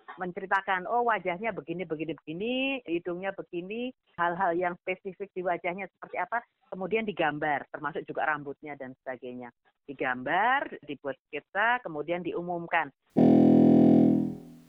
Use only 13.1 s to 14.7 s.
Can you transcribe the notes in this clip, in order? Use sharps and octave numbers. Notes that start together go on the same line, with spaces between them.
E1